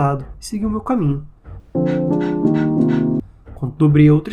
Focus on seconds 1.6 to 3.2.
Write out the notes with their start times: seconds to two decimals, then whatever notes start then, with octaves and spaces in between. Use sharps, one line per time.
1.75 D3 F3 C4
2.08 F3 G#3 D4 F4
2.43 D#3 G3 A#3 D#4
2.77 C3 D#3 A#3 F4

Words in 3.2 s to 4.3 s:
Quando dobrei a outra